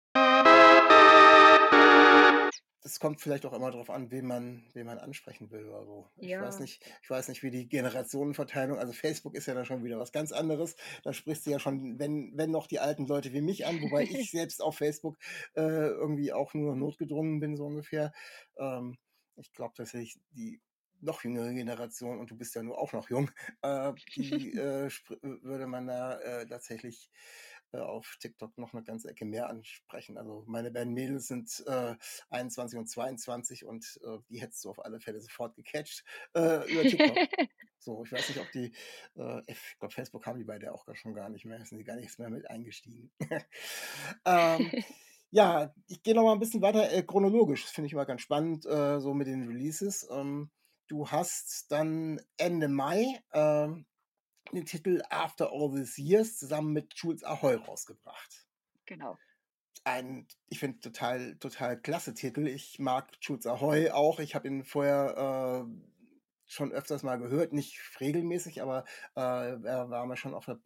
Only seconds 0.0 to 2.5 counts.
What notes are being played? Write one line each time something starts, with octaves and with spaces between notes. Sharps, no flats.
C4 D#5 G5
E4 G#4 C5 E5
D#4 G4 A4 D#5
D4 F#4 G#4 A#4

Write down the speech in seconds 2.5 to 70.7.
das kommt vielleicht auch immer darauf an, wen man, wen man ansprechen will oder so. Ich Ja. weiß nicht, ich weiß nicht, wie die Generationenverteilung, also Facebook ist ja dann schon wieder was ganz anderes. Da sprichst du ja schon, wenn, wenn noch die alten Leute wie mich an, wobei ich selbst auf Facebook äh, irgendwie auch nur notgedrungen bin, so ungefähr. Ähm, ich glaube tatsächlich, die noch jüngere Generation, und du bist ja nur auch noch jung, äh, die äh, würde man da äh, tatsächlich äh, auf TikTok noch eine ganze Ecke mehr ansprechen. Also meine beiden Mädels sind äh, 21 und 22 und äh, die hättest du auf alle Fälle sofort gecatcht äh, über TikTok. so, ich weiß nicht, ob die, äh, ich glaube, Facebook haben die beide auch gar schon gar nicht mehr, sind die gar nichts mehr mit eingestiegen. ähm, ja, ich gehe noch mal ein bisschen weiter äh, chronologisch. Das finde ich immer ganz spannend, äh, so mit den Releases. Ähm, du hast dann Ende Mai ähm, den Titel After All These Years zusammen mit Jules Ahoy rausgebracht. genau. Ein, ich finde total, total klasse Titel. Ich mag Jules Ahoy auch. Ich habe ihn vorher äh, schon öfters mal gehört, nicht regelmäßig, aber äh, er war mir schon auf,